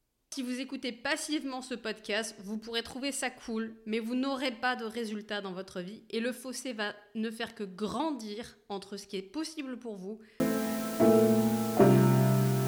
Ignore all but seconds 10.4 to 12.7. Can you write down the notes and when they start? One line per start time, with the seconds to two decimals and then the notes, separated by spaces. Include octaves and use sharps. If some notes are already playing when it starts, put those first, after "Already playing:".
Already playing: E3 A3 C4 E4
11.00 A#2 A3 E4
11.77 C3 G3 D4 F4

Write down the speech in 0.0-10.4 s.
Si vous écoutez passivement ce podcast, vous pourrez trouver ça cool, mais vous n'aurez pas de résultat dans votre vie et le fossé va ne faire que grandir entre ce qui est possible pour vous